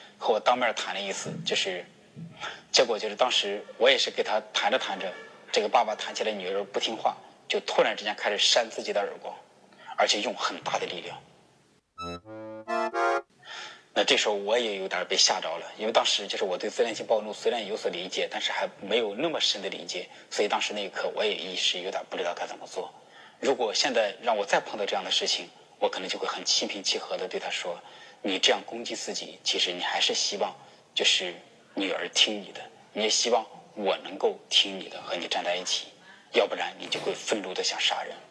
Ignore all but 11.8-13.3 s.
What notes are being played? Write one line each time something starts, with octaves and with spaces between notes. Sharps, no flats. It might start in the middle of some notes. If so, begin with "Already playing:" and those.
F2 E6
A2
A#3 F4 E5 A5
F4 G4 G#4 A#4 C#5